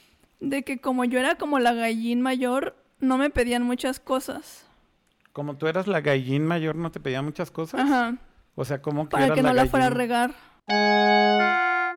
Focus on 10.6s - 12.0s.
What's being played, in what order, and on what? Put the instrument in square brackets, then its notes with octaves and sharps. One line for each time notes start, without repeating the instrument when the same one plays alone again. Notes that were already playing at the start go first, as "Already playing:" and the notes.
[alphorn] G#3 [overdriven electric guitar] F#5 [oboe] G#5
[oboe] F4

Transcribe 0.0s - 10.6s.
de que como yo era como la gallín mayor, no me pedían muchas cosas. Como tú eras la gallín mayor, ¿no te pedía muchas cosas? Ajá, O sea, ¿cómo que para eras que no la fuera a regar.